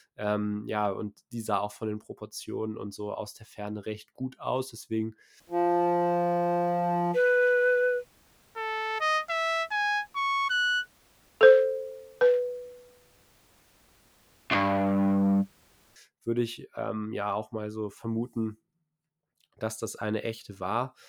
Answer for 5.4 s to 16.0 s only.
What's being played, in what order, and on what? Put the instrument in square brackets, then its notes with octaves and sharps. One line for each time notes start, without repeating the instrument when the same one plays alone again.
[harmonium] F3
[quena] B4
[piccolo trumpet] A4
D#5
E5
G#5
C#6
F#6
[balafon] A4 C5
B4
[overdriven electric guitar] C2 G2